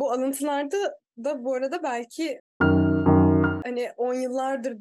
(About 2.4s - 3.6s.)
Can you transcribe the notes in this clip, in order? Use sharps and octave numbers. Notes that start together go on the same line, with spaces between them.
F#2 D#3 F6
F#2 D#3
F6